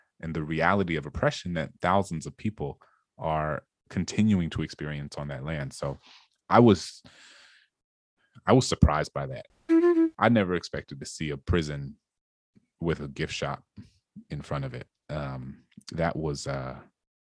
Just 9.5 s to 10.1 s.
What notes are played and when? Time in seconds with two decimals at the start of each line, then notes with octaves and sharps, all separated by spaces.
9.69 E4
9.81 F4
9.95 E4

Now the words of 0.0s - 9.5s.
and the reality of oppression that thousands of people are continuing to experience on that land. So I was I was surprised by that.